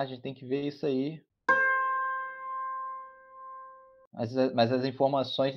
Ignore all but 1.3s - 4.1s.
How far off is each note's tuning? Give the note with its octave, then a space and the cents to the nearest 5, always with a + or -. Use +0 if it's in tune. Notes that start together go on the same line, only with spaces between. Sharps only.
C5 +10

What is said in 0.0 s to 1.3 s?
A gente tem que ver isso aí.